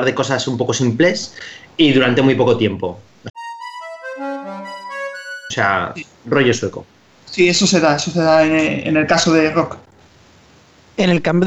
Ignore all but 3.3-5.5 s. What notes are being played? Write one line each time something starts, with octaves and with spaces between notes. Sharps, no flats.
A#5
B5
E5
C5
C#4
G3
B5
C#5
F#6